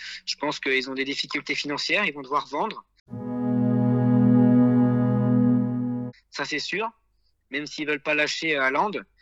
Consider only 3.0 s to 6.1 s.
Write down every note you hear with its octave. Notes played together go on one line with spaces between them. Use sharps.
B2 G#3 B3